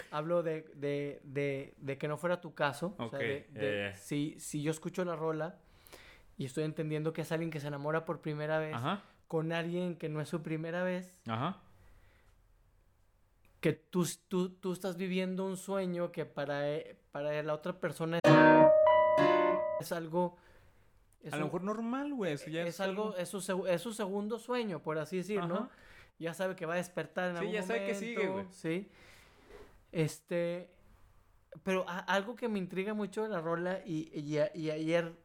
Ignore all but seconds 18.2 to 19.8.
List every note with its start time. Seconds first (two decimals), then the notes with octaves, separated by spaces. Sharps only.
18.24 D#3 F#3 B3 D#4 D5
18.55 D#5
18.87 B5
19.17 F#3 D4 F4